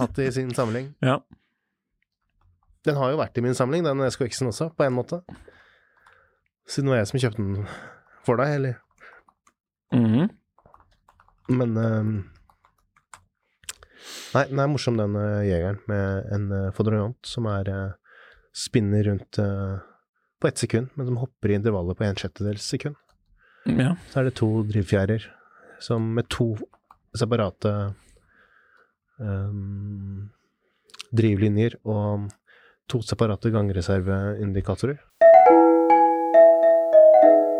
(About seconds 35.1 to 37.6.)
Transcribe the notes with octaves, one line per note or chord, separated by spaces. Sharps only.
E5
F#5
E4 B4 G#5
G#5
E5
E5
D#5
F#5
D#4 G#4 B4 E5